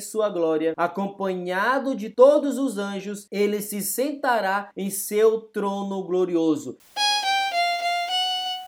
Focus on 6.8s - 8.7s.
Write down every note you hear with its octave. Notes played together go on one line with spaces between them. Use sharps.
G#5
G5
F5
F5
F#5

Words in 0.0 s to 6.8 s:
sua glória, acompanhado de todos os anjos, ele se sentará em seu trono glorioso.